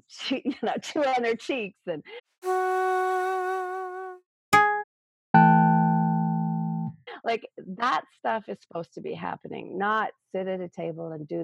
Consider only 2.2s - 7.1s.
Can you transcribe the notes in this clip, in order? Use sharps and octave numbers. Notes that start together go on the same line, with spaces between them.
F#4
G#4
E3 A3 G5 A5 F#6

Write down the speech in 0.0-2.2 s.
you know chew on their cheeks and